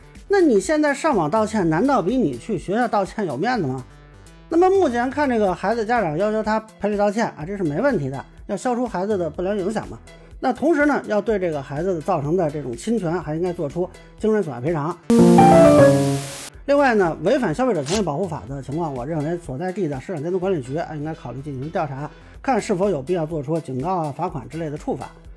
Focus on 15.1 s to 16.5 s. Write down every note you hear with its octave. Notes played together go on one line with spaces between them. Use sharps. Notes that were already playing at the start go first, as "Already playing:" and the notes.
Already playing: A#3
F3
D3 G5
E5
G2
D5
C#3 C#5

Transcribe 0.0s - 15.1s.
那你现在上网道歉，难道比你去学校道歉有面子吗？那么目前看，这个孩子家长要求他赔礼道歉啊，这是没问题的，要消除孩子的不良影响嘛。那同时呢，要对这个孩子造成的这种侵权，还应该做出精神损害赔偿。